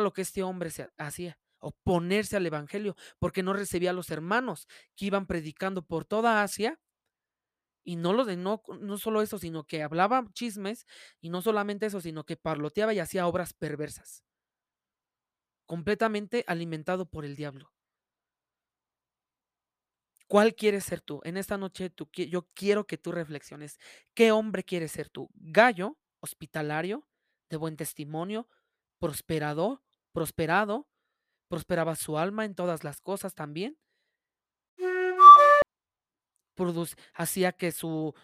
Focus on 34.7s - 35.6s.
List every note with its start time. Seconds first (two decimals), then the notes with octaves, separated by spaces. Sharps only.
34.79 F#4
35.18 D6
35.37 D5